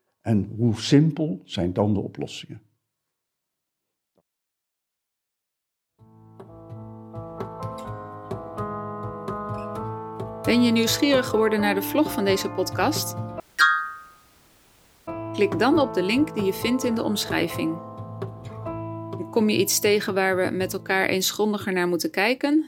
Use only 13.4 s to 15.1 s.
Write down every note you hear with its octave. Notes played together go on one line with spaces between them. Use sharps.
C#6 D#6 F6 G6 G#6 A#6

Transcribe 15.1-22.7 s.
Klik dan op de link die je vindt in de omschrijving. Kom je iets tegen waar we met elkaar eens grondiger naar moeten kijken?